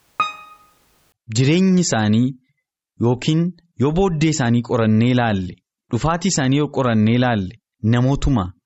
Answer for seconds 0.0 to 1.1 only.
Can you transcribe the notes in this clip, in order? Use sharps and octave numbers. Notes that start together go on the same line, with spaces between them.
D#6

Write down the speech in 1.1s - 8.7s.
jireenyi isaanii. Yookiin yoo booddee isaanii qorannee ilaalle dhufaatii isaanii yoo qorannee ilaalle namootuma